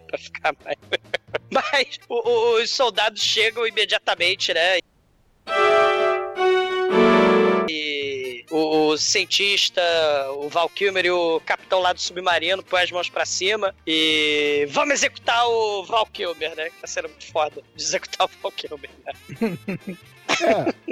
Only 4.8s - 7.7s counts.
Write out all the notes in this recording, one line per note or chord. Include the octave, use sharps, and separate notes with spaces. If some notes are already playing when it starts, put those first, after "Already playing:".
F#4 G#4 D5 E5 G5
F#4 F#5
F#3 G#3 A#3 E4 A4 D5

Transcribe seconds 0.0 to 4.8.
Pra ficar mais. Mas o- o- os soldados chegam imediatamente, né?